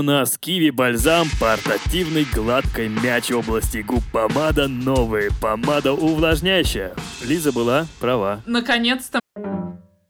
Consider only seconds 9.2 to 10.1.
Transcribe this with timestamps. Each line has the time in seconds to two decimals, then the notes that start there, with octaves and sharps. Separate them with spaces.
9.36 G#3
9.44 G2
9.52 F2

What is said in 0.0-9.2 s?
нас киви бальзам, портативный гладкой мяч области губ помада новый, помада увлажняющая. Лиза была права. Наконец-то